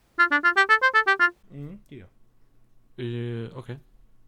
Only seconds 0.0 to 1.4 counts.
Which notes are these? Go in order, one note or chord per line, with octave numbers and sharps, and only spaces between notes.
F4
D4
F4
G4
A4
C5
A4
G4
F4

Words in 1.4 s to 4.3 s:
Mhm, dir. Äh, okay.